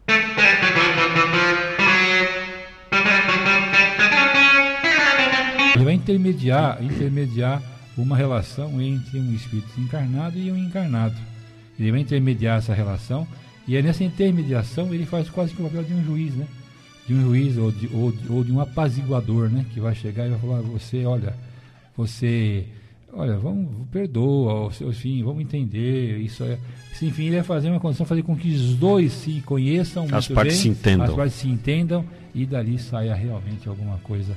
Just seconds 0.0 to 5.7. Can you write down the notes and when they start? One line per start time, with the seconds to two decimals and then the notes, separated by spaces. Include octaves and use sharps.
0.09 A3
0.38 G#3
0.45 G3
0.62 F#3
0.76 E3
0.80 F3
0.98 E3
1.16 E3
1.33 F3
1.79 G3
1.87 F#3
2.93 G3
3.06 G#3
3.11 G3
3.29 F#3
3.46 G3
3.73 G3
3.99 G#3
4.12 D4
4.17 C#4
4.35 C#4
4.84 E4
4.91 D#4
4.99 D4
5.06 C#4
5.19 C4
5.32 C4
5.59 C#4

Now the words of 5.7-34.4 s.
Ele vai intermediar, intermediar uma relação entre um espírito encarnado e um encarnado. Ele vai intermediar essa relação e é nessa intermediação ele faz quase que o papel de um juiz, né? De um juiz ou de, ou, ou de um apaziguador, né? Que vai chegar e vai falar: você, olha, você, olha, vamos, perdoa, enfim, vamos entender. Isso é. Enfim, ele vai fazer uma condição, fazer com que os dois se conheçam as partes bem, se entendam. as partes se entendam e dali saia realmente alguma coisa.